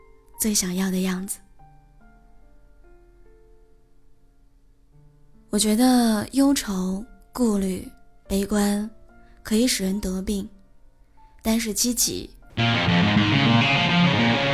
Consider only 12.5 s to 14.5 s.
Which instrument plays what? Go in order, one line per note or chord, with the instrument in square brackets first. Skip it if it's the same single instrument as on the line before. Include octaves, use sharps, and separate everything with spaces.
[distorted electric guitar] A#2
F2
F2
G#2
G#2
C#3
A#2
C#3
F3
F3
C#3
G#2
A#2
C#3